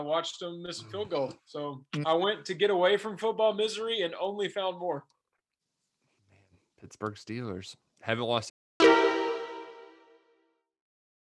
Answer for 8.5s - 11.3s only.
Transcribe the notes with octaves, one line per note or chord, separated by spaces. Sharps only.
E4 G4 A#4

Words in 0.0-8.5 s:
watched him miss a field goal. So I went to get away from football misery and only found more. Man, Pittsburgh Steelers haven't lost